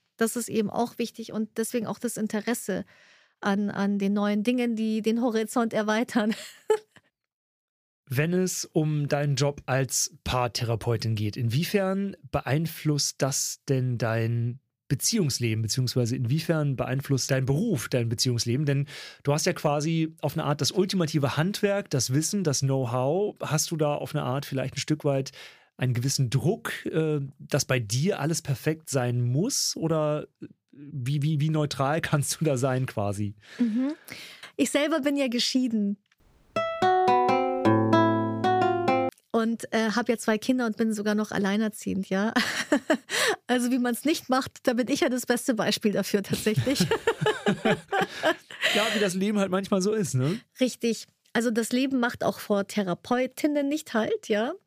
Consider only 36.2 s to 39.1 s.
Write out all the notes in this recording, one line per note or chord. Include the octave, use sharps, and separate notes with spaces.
E5
F#4
B3
C4
A2
E4
F#4
F4
C4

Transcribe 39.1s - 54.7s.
und äh, habe ja zwei Kinder und bin sogar noch alleinerziehend, ja. also wie man es nicht macht, da bin ich ja das beste Beispiel dafür tatsächlich. ja, wie das Leben halt manchmal so ist, ne? Richtig. Also das Leben macht auch vor Therapeutinnen nicht halt, ja.